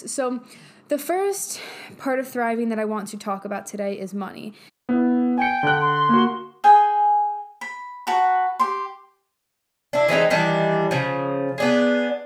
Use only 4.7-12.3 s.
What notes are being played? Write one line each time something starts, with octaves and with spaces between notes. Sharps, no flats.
B3 E4
G5 G#5 C#7
D3 F#6
C6
A#3 F#4
G#4 G5 G#5
B5
F#4 B4 A5 A#5
G4 C6
D4 E4
E3 G#3 C4 D#4
D#3 E3 G3 D4
C#3 F3
B3 D4 G#4